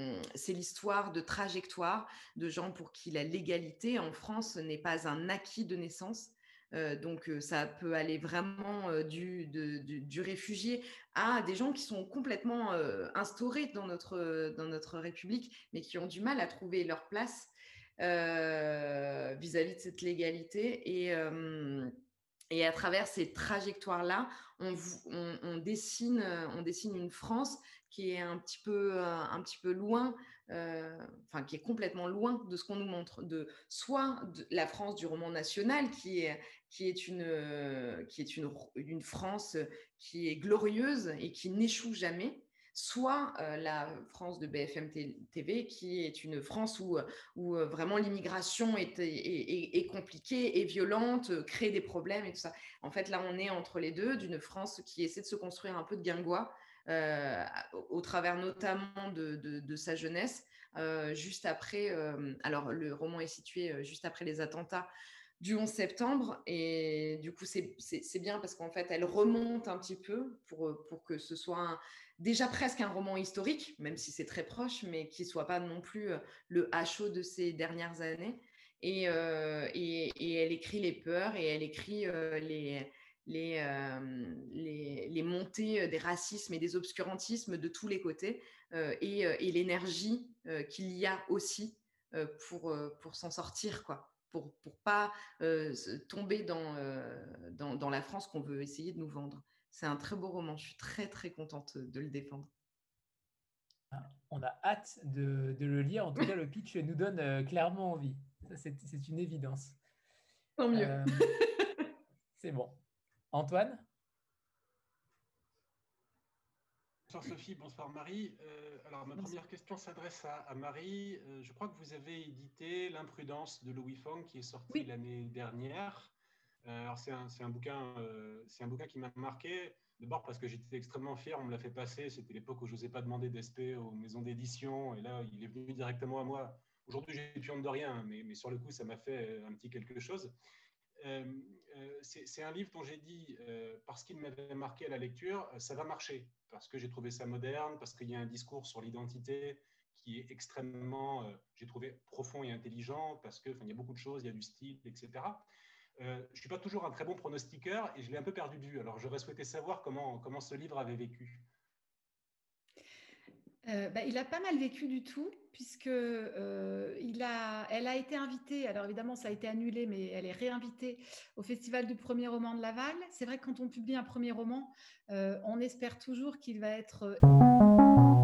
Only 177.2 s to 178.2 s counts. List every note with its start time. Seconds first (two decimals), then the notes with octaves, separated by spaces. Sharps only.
177.23 C#3
177.41 B3
177.60 G#3
177.78 C#4
177.97 B2